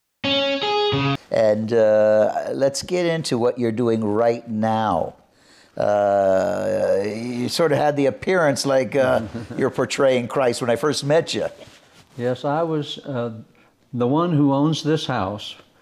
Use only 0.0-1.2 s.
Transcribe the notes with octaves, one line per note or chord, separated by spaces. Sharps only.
C#4
G#4
C#3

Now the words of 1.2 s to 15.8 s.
And uh, let's get into what you're doing right now. Uh, you sort of had the appearance like uh, you're portraying Christ when I first met you. Yes, I was uh, the one who owns this house